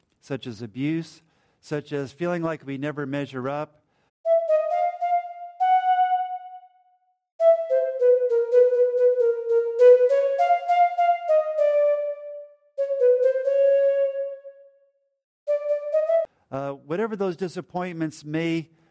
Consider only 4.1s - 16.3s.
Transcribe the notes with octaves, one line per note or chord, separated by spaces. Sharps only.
E5
D#5
F5
F5
F#5
E5
C5
B4
A#4
B4
B4
B4
A#4
A#4
B4
C#5
F5
F5
F5
D#5
D5
C#5
B4
C5
C#5
D5
D5
D#5
E5